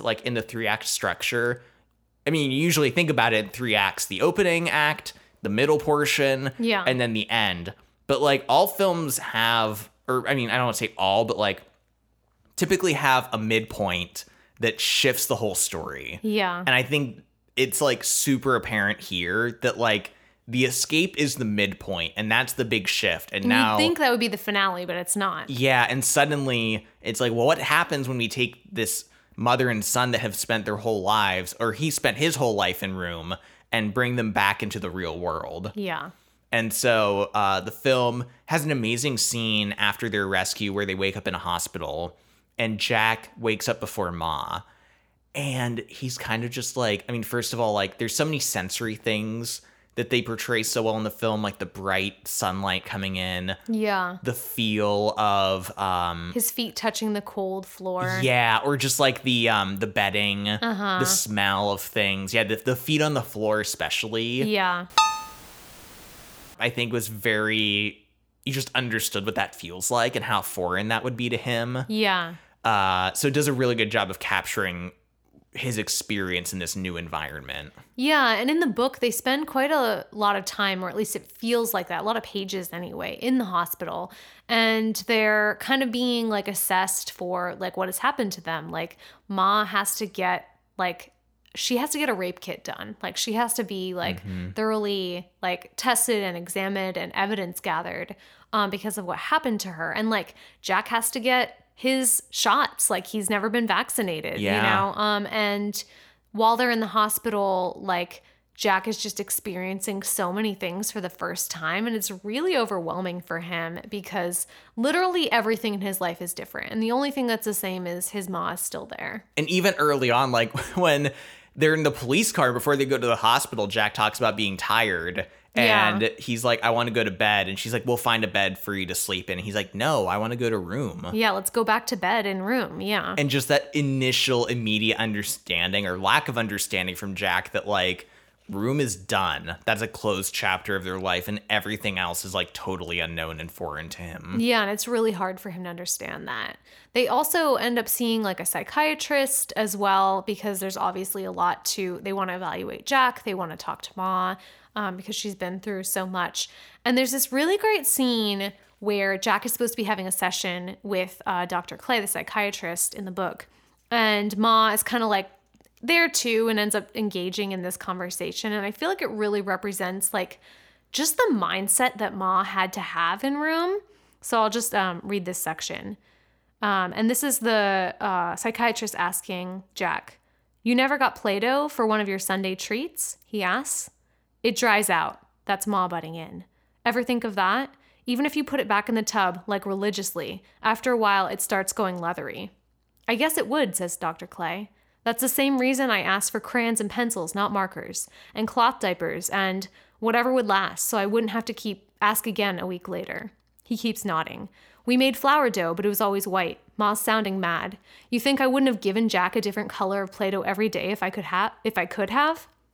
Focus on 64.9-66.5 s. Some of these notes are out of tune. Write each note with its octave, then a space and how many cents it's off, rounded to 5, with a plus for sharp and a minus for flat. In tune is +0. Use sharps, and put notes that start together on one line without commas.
A5 +0 D#6 +0